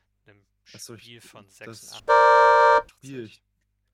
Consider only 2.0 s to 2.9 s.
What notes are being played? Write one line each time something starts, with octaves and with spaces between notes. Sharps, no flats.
A#4 C5 D5